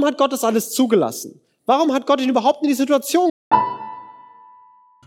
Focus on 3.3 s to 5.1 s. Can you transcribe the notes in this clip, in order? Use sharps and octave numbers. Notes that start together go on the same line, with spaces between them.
A5 B5